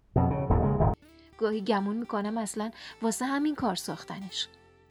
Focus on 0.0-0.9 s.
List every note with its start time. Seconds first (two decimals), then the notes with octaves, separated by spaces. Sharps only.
0.16 F2 B2
0.30 C#3
0.49 D#1 D#2 G#2
0.63 C#3 G#3
0.80 D#1 G#1 D#3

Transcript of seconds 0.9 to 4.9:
گاهی گمون می‌کنم اصلا واسه همین کار ساختنش.